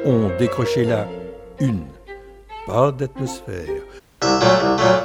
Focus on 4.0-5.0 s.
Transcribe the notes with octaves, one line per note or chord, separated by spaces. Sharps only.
C2 E5
A#2 F#3 A3
C2
A#2 F#3 A3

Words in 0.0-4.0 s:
On décroché là une. Pas d'atmosphère,